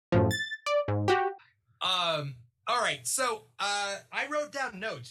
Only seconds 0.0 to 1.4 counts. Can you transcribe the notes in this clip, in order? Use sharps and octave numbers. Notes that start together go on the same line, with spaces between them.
F#2 A2 F3
A6
D5
G#2
F#4 G4